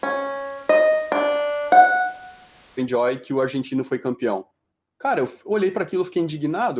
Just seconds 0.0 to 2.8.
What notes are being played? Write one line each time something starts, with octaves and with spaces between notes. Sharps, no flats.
C#4
D#5
D4
F#5